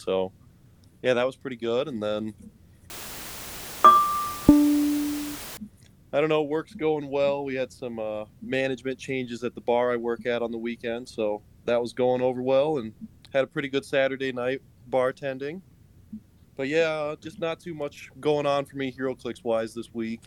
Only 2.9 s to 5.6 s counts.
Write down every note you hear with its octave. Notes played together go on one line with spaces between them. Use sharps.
D6
D4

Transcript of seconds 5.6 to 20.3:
I don't know, work's going well. We had some uh, management changes at the bar I work at on the weekend, so that was going over well, and had a pretty good Saturday night bartending. But yeah, uh, just not too much going on for me HeroClix wise this week,